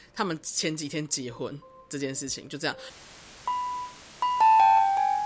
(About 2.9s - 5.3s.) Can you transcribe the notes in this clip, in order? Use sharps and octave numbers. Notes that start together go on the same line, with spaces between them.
B5
B5
A5
G5
G5
G#5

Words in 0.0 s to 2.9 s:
他们前几天结婚这件事情。就这样，